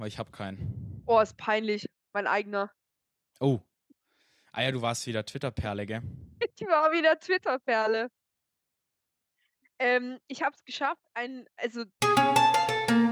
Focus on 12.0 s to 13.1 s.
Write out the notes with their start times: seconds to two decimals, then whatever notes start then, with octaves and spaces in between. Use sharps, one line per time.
12.02 G#4
12.17 C#4
12.36 A5
12.54 F5
12.69 A4
12.88 A#3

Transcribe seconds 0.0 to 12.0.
Weil ich habe keinen. Oh, ist peinlich, mein eigener. Oh. Ah ja, du warst wieder Twitter-Perle, gell? Ich war wieder Twitter-Perle. Ähm, ich habe es geschafft, ein also,